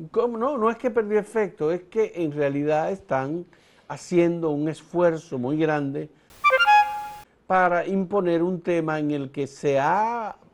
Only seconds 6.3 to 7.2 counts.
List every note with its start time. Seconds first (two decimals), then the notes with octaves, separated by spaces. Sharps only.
6.44 D6
6.51 C5
6.59 F6
6.66 G#5